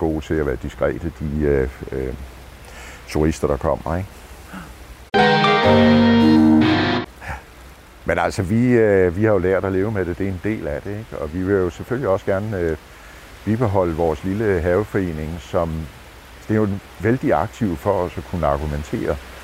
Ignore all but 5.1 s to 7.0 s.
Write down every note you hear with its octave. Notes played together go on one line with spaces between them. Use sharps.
G#3 A#4 B4 F#5 G5
G#4 F5 D6
G1 A#3 G4 C5 D#5
D#4
B2 F3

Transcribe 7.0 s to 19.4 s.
Men altså, vi, øh, vi har jo lært at leve med det. Det er en del af det. Ikke? Og vi vil jo selvfølgelig også gerne øh, bibeholde vores lille haveforening, som det er jo vældig aktiv for os at kunne argumentere